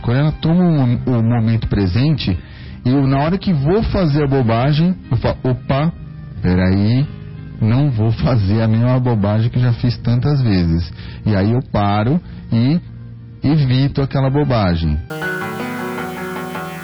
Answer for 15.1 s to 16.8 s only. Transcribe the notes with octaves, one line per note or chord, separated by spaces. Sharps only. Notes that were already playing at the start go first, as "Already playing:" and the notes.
Already playing: D#3
F#3 F#6
A2
B3
F#3
E2
F#3
E2
E2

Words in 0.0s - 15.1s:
Quando ela toma o, momento presente, eu na hora que vou fazer a bobagem, eu falo, opa, peraí, não vou fazer a mesma bobagem que já fiz tantas vezes. E aí eu paro e evito aquela bobagem.